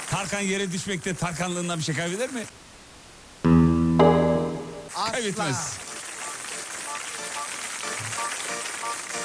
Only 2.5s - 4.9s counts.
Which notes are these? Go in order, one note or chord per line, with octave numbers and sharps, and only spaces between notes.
E2
D4 G#4 A#4